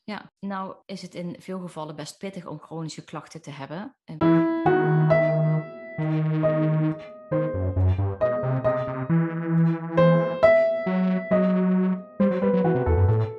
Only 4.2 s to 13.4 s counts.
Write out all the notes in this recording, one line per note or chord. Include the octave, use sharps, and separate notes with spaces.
E3 E4
D#3 F#4
E5
D#3
D#5
D#3 C5
F#2
F#2
G2
B2 D#5
C3
C3 D#5
C3
E3
C5
E5
F#3
F#3 D#5
G3 C5
F#3
G3 B4
F#3
E3 F#4
C3
E2 A4
F#2
A2 A4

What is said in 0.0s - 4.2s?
Ja, nou is het in veel gevallen best pittig om chronische klachten te hebben, in